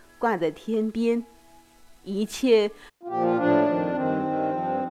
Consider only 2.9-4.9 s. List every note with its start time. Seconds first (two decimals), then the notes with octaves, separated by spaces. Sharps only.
3.03 F4
3.08 A#2 F3 G4
3.23 F4
3.37 A2 F3 D4
3.66 F2 D#3
3.93 G2 D#3 C4
4.22 G2 D#3
4.51 G2 F3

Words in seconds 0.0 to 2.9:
挂在天边，一切